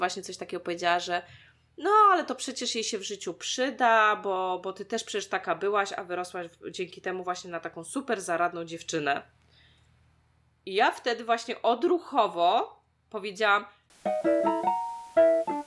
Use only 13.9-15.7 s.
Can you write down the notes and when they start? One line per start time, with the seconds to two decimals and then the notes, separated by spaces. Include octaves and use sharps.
14.05 D#5 F#5 G5
14.24 E4 A#4 D5 E5
14.43 E4 A4 A#5 B5
14.63 F#5 A#5
15.16 E4 A#4 E5
15.47 D4 G#4 A5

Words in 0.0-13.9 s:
właśnie coś takiego powiedziała, że no, ale to przecież jej się w życiu przyda, bo, bo ty też przecież taka byłaś, a wyrosłaś dzięki temu właśnie na taką super zaradną dziewczynę. I ja wtedy właśnie odruchowo powiedziałam,